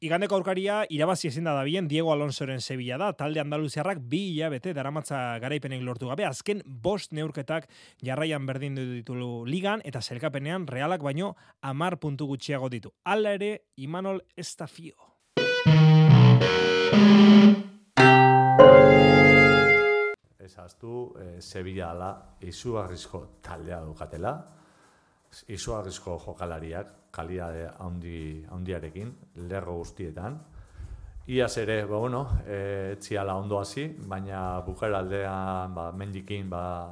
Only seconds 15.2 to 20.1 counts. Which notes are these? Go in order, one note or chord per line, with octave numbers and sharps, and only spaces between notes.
B4
D#3
B1
A#4 C#5
G3 G#3
C3 G4
G1 G#4 C5 C#5 F5 C6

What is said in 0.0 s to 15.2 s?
Igandeko aurkaria, irabazi ezin da da bien, Diego Alonsoren Sevilla da, talde Andaluziarrak bi hilabete daramatza garaipenek lortu gabe, azken bost neurketak jarraian berdin ditu ligan, eta zelkapenean realak baino amar puntu gutxiago ditu. Hala ere, Imanol Estafio.